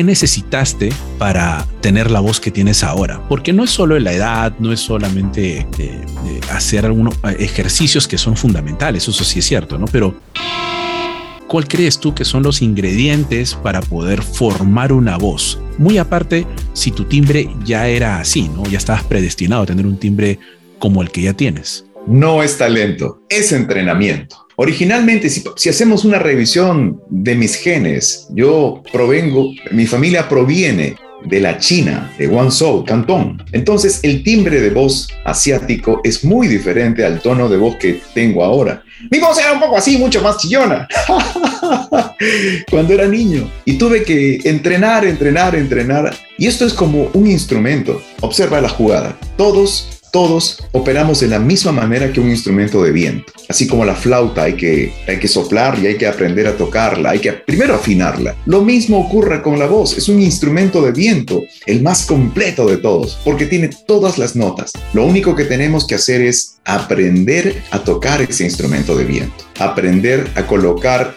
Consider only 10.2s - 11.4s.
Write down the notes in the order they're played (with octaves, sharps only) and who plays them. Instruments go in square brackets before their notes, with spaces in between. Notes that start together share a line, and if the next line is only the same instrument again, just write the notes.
[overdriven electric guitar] E4 F4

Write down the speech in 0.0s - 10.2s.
necesitaste para tener la voz que tienes ahora? Porque no es solo la edad, no es solamente eh, eh, hacer algunos ejercicios que son fundamentales, eso sí es cierto, ¿no? Pero